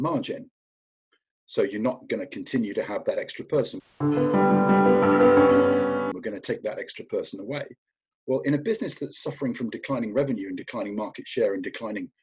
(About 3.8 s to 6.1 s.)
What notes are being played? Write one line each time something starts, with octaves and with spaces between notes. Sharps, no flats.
D3
B3
G3
G3
G3
B3
G2
B3
C#4